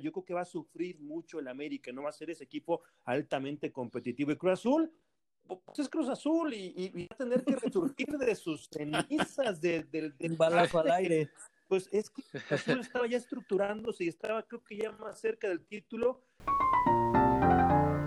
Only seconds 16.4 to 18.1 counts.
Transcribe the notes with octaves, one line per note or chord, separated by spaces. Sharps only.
C#6
C6
B5
A#2 A#5
C2 A5
F2 G5
F#5
G5
D3 G#5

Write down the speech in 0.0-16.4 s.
Yo creo que va a sufrir mucho el América, no va a ser ese equipo altamente competitivo. Y Cruz Azul, pues es Cruz Azul y, va a tener que resurgir de sus cenizas del de, balazo al aire. Pues es que Cruz Azul estaba ya estructurándose y estaba, creo que ya más cerca del título